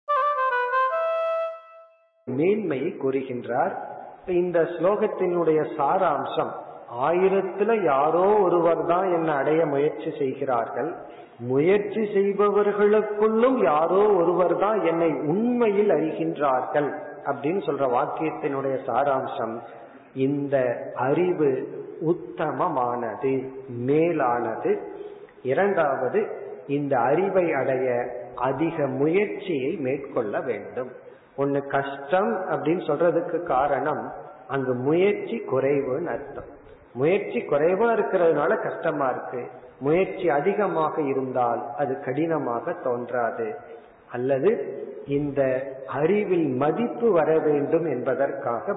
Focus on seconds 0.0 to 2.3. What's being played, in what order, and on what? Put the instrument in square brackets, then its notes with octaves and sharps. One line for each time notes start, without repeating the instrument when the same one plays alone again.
[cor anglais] D5
C5
D5
C5
B4
C5
E5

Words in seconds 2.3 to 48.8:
மேன்மையை கூறுகின்றார். இந்த ஸ்லோகத்தினுடைய சாராம்சம் ஆயிரத்துல யாரோ ஒருவர் தான் என்னை அடைய முயற்சி செய்கிறார்கள். முயற்சி செய்பவர்களுக்குள்ளும் யாரோ ஒருவர் தான் என்னை உண்மையில் அறிகின்றார்கள் அப்படின்னு சொல்ற வாக்கியத்தினுடைய சாராம்சம் இந்த அறிவு உத்தமமானது மேலானது. இரண்டாவது இந்த அறிவை அடைய அதிக முயற்சியை மேற்கொள்ள வேண்டும். ஒன்னு கஷ்டம் அப்படின்னு சொல்றதுக்கு காரணம் அங்கு முயற்சி குறைவுன்னு அர்த்தம். முயற்சி குறைவா இருக்கிறதுனால கஷ்டமா இருக்கு. முயற்சி அதிகமாக இருந்தால் அது கடினமாக தோன்றாது. அல்லது இந்த அறிவில் மதிப்பு வர வேண்டும் என்பதற்காக